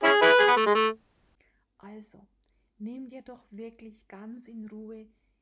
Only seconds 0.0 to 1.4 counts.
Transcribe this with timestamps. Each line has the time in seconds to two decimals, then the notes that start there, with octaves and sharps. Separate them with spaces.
0.04 C#4 E4 G#4
0.22 E4 G#4 B4
0.39 G#4
0.48 B3
0.57 A3
0.66 G#3
0.75 A3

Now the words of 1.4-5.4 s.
Also, nimm dir doch wirklich ganz in Ruhe